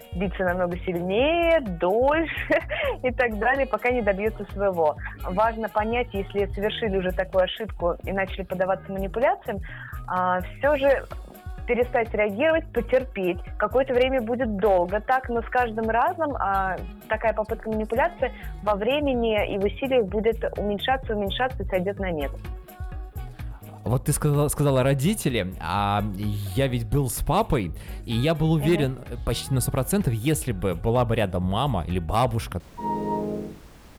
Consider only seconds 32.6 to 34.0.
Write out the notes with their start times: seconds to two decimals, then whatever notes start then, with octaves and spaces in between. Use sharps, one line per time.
32.78 F2 D#3 G#3 A#5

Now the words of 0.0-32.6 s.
биться намного сильнее, дольше и так далее, пока не добьется своего. Важно понять, если совершили уже такую ошибку и начали поддаваться манипуляциям, все же перестать реагировать, потерпеть. Какое-то время будет долго так, но с каждым разом а, такая попытка манипуляции во времени и в усилиях будет уменьшаться, уменьшаться и сойдет на нет. Вот ты сказала, сказала родители, а я ведь был с папой, и я был уверен почти на 100%, если бы была бы рядом мама или бабушка,